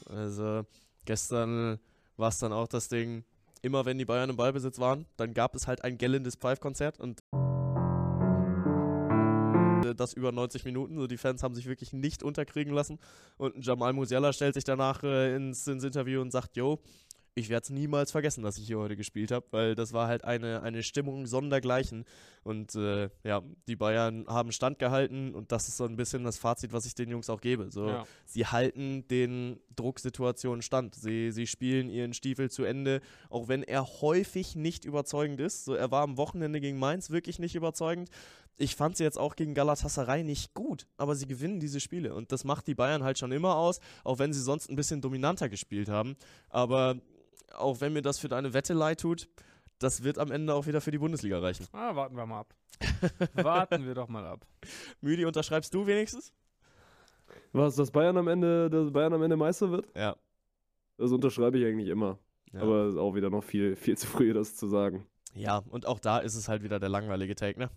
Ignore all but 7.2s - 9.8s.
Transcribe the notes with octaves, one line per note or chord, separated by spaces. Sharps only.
F1
F2
F#2
D3
A2
F3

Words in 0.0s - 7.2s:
Also gestern war es dann auch das Ding, immer wenn die Bayern im Ballbesitz waren, dann gab es halt ein gellendes Pfeifkonzert und